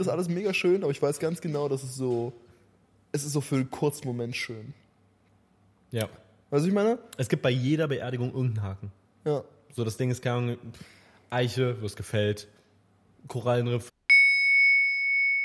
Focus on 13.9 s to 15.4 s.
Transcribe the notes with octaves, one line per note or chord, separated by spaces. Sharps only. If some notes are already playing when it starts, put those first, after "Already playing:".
C#7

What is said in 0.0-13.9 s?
das alles mega schön, aber ich weiß ganz genau, dass es so, es ist so für einen kurzen Moment schön. Ja. Weißt du, was ich meine? Es gibt bei jeder Beerdigung irgendeinen Haken. Ja. So, das Ding ist, keine Ahnung, Eiche, wirst gefällt, Korallenriff,